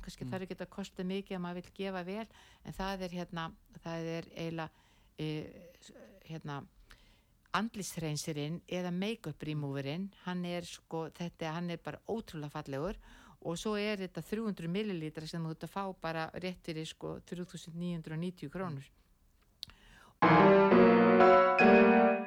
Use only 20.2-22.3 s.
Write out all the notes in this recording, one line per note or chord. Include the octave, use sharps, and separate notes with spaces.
B1 E2 D#3 E3 G#5 C6
G3 A5
B1 F#3 A#3 B3 F4 B4
F#4 C#5 F5 F#5 B5 E6
G3 A3 A#3 F#5 G#6 D#7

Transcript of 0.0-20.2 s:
kannski Mm. þarf ekki að kosta mikið að maður vil gefa vel. En það er hérna, það er eiginlega, e, hérna, andlistreinsirinn eða make-up removerinn hann er sko, þetta, hann er bara ótrúlega fallegur og svo er þetta 300 millilítra sem þú ert að fá bara rétt fyrir sko 3990 krónur